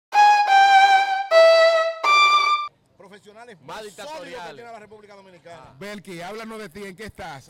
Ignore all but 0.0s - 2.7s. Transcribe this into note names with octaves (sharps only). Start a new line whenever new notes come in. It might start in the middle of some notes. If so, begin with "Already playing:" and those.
G#5
G5
E5
D6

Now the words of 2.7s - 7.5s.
profesionales Más sólidos que dictatoriales. tiene la República Dominicana. Belkis, háblanos de ti, ¿en qué estás?